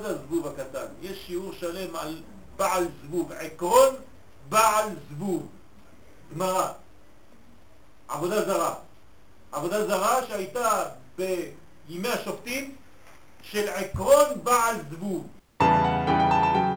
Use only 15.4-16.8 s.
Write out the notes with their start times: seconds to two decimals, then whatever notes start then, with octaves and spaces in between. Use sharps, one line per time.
15.60 E2 C#3 E3 G3 A5
15.84 F#5
16.07 E2 C#3 E3 G3 G5
16.20 G5
16.31 A5
16.43 A5
16.55 C#3 F#3 G5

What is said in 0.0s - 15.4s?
זה הזבוב הקטן? יש שיעור שלם על בעל זבוב, עקרון בעל זבוב, גמרא, עבודה זרה. עבודה זרה שהייתה בימי השופטים של עקרון בעל זבוב.